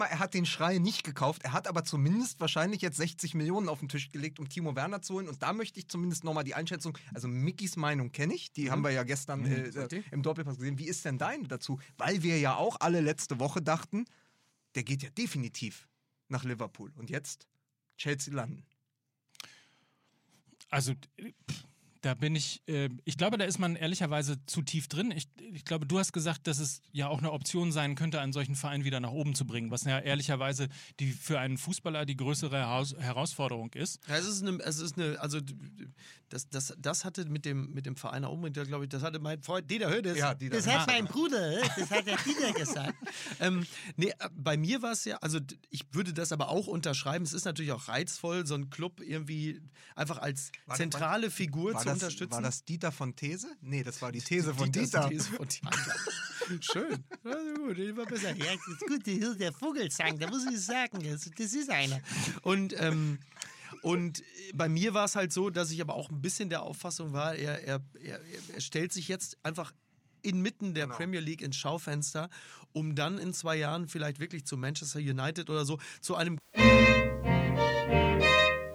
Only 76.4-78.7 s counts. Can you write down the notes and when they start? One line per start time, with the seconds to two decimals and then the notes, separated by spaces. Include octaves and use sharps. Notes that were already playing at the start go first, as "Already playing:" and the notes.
76.57 C2 A#2 A3 C5 D#5
77.23 D2 C3 F3 A#3
77.56 A#4 D5
77.89 D#2 D3 G3 A#3
78.21 C5 D#5